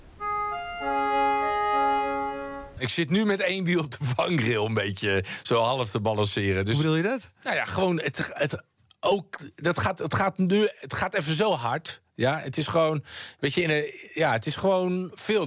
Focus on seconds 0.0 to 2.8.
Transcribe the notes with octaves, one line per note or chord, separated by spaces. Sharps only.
G#4
F5
C#4 G#4
C#4
D#5
C#4
C#4
C#4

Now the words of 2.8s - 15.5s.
Ik zit nu met één wiel op de vangrail een beetje zo half te balanceren. Dus Hoe bedoel je dat? nou ja, gewoon het, het ook dat gaat het gaat nu het gaat even zo hard. Ja, het is gewoon, weet je, in een, ja, het is gewoon veel.